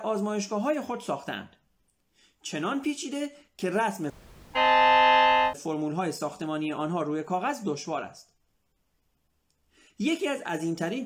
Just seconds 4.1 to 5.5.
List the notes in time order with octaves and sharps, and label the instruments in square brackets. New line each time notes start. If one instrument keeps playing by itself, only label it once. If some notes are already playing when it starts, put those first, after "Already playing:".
[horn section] C4 D#5 G#5 A5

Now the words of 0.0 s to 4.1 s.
آزمایشگاه های خود ساختند. چنان پیچیده که رسم